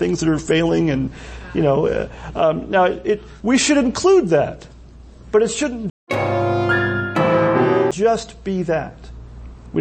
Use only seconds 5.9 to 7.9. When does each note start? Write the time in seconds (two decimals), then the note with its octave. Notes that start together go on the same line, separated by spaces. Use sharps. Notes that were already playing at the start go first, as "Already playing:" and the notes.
6.11 C2 G#2 B3 F4 C#5
6.69 F6 G#6 A6
7.16 A1 D#2 G#2 B2 F#3 E4 C5
7.55 F#2 B2 G4